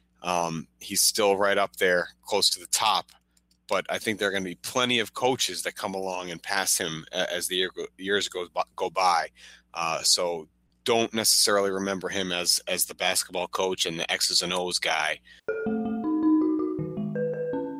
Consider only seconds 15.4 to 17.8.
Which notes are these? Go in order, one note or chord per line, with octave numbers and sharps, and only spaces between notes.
A4
A3
A3
D#4
D#4
F#4
F#4
D#3
G#3
B4
B4
C#4